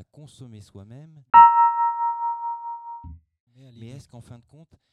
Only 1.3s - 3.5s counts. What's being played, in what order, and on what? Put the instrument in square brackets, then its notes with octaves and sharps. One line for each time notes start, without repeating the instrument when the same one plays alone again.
[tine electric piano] A#5 E6